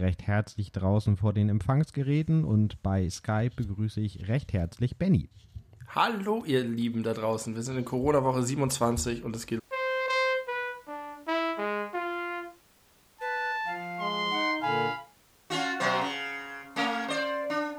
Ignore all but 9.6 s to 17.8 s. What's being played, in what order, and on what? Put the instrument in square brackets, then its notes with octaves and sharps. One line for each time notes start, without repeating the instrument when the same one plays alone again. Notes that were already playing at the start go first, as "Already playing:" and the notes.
[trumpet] C5
C5
B4
D4
E4
G#3
F4
[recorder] B4 [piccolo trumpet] A5
[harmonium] F3 [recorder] F5
[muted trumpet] G#3 [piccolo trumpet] C6
[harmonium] D#4 [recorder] F#5
[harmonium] A#2 D3 [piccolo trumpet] F5 [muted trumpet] G#5 [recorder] B5
[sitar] C#4 F4 F#4
B2 F#3 C5
C#3
A3 A#3 C#4
C5 D5
D4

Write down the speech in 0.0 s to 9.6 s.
recht herzlich draußen vor den Empfangsgeräten und bei Skype begrüße ich recht herzlich Benny. Hallo ihr Lieben da draußen, wir sind in Corona-Woche 27 und es geht